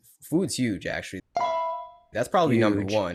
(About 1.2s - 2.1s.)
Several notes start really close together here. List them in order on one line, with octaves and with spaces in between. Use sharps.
F5 B5 E5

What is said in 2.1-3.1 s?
That's probably huge, number one.